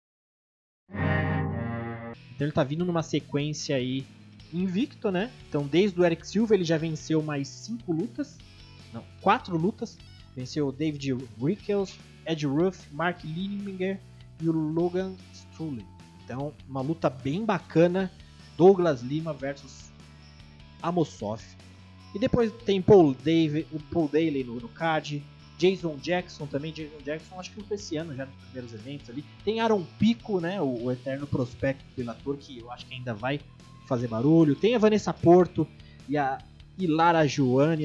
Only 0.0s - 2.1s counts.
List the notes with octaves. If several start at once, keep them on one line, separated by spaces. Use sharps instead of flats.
F#2 C3 D#3 G#3
A#2